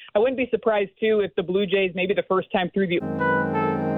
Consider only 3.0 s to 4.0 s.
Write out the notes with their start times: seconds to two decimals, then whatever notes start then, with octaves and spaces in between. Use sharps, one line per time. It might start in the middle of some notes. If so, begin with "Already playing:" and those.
Already playing: F#2 D#3 G#3 C4
3.20 B4
3.52 A4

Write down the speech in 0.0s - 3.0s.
I wouldn't be surprised too if the Blue Jays, maybe the first time through the